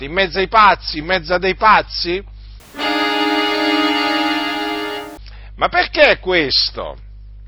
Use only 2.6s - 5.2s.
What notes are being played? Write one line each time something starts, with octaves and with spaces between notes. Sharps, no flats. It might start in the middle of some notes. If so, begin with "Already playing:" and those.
D4 D#4 G#4 F5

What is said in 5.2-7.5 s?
Ma perché questo?